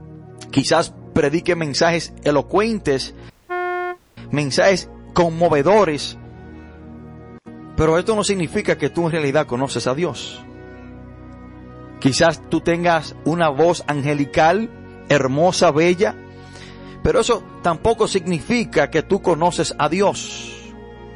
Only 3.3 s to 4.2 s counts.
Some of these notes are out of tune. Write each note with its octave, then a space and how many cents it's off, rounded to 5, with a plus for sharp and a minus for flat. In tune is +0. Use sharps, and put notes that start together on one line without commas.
F4 +40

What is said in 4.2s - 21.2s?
mensajes conmovedores. Pero esto no significa que tú en realidad conoces a Dios. Quizás tú tengas una voz angelical, hermosa, bella, pero eso tampoco significa que tú conoces a Dios.